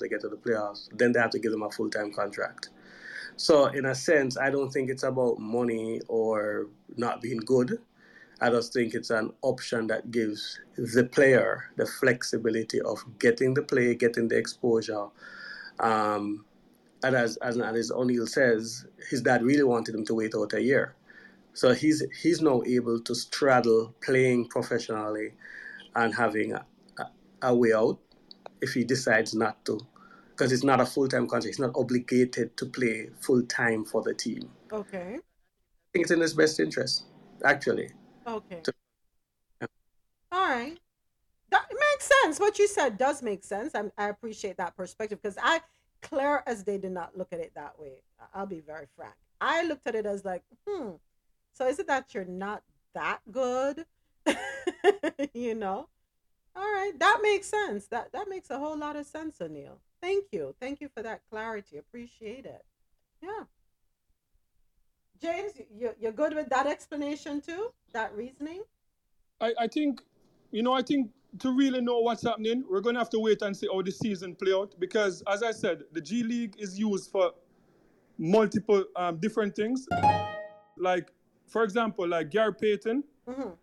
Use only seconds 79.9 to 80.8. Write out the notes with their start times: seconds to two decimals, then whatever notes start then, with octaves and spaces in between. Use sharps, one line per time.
79.91 F5
79.97 F#5
80.03 G#5
80.09 D#5